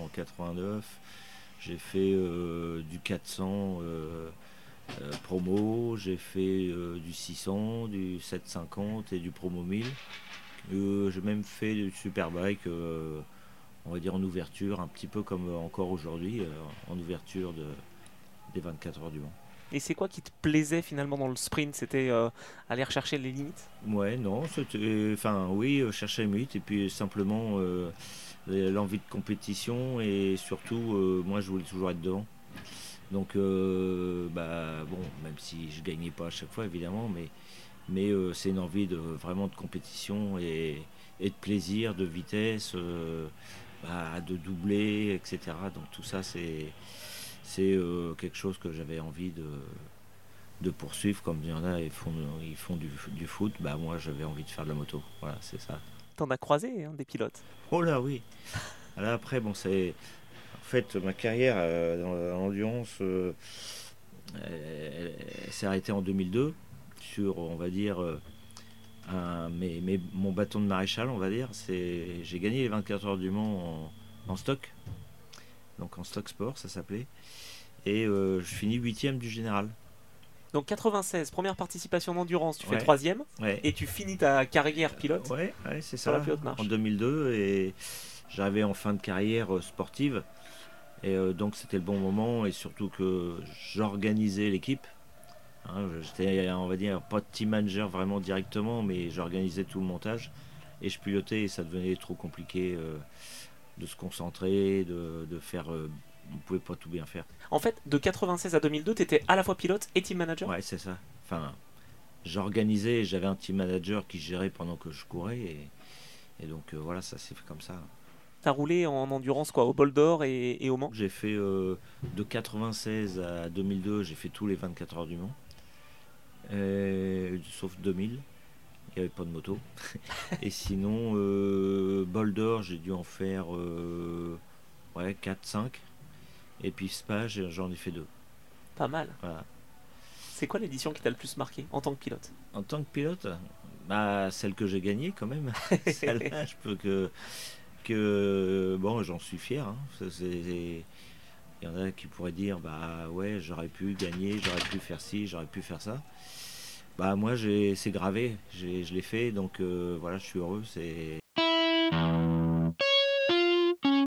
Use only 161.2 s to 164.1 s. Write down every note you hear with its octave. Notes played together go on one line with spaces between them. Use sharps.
E4
E2
C#5
F4
C#4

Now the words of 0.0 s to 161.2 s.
en 89, j'ai fait euh, du 400 euh, promo, j'ai fait du 600, du 750 et du promo 1000. j'ai même fait du Superbike, on va dire en ouverture, un petit peu comme encore aujourd'hui, en ouverture de, des 24 heures du Mans. Et c'est quoi qui te plaisait finalement dans le sprint? C'était euh, aller rechercher les limites? Ouais, non, c'était. Enfin, oui, euh, chercher les limites et puis simplement euh, l'envie de compétition et surtout, moi je voulais toujours être devant. Donc, bah, bon, même si je gagnais pas à chaque fois évidemment, mais, mais c'est une envie de vraiment de compétition et, de plaisir, de vitesse, bah, de doubler, etc. Donc tout ça, c'est c'est euh, quelque chose que j'avais envie de, de poursuivre, comme il y en a, ils font, ils font du, du foot, bah moi j'avais envie de faire de la moto. Voilà, c'est ça. T'en as croisé hein, des pilotes? Oh là oui. Là après, bon, c'est. En fait, ma carrière euh, dans l'endurance euh, s'est arrêtée en 2002 sur, on va dire, un, mais, mais, mon bâton de maréchal, on va dire. c'est J'ai gagné les 24 heures du Mans en, en stock donc en stock sport ça s'appelait. Et euh, je finis huitième du général. Donc 96, première participation d'endurance, tu fais troisième et tu finis ta carrière pilote. Ouais, c'est ça. En 2002 et j'arrivais en fin de carrière euh, sportive et euh, donc c'était le bon moment et surtout que j'organisais l'équipe. Hein, j'étais, on va dire, pas de team manager vraiment directement, mais j'organisais tout le montage et je pilotais et ça devenait trop compliqué de se concentrer, de, de faire. Euh, on pouvait pas tout bien faire. En fait, de 96 à 2002, tu étais à la fois pilote et team manager? Ouais, c'est ça. Enfin, j'organisais, j'avais un team manager qui gérait pendant que je courais. Et, et donc euh, voilà, ça s'est fait comme ça. T'as roulé en endurance quoi, au Bol d'Or et, et, au Mans? J'ai fait euh, de 96 à 2002, j'ai fait tous les 24 heures du Mans. Sauf 2000 il n'y avait pas de moto. et sinon, euh, j'ai dû en faire euh, ouais, 4-5. Et puis Spa, j'en ai fait deux. Pas mal. C'est quoi l'édition qui t'a le plus marqué en tant que pilote? En tant que pilote? Bah, Celle que j'ai gagnée quand même. Celle-là, je peux que. que bon, j'en suis fier. Hein. Il y en a qui pourraient dire bah ouais, j'aurais pu gagner, j'aurais pu faire ci, j'aurais pu faire ça. Bah moi c'est gravé, je l'ai fait donc euh, voilà je suis heureux,